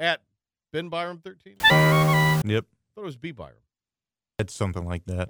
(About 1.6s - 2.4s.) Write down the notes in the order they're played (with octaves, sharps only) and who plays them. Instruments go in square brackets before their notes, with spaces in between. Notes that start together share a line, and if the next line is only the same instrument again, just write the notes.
[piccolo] A5
[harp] D#2 D#3 [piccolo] B5
[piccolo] C#6
C#6
B5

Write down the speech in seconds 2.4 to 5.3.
I Yep. thought it was B Byram. It's something like that.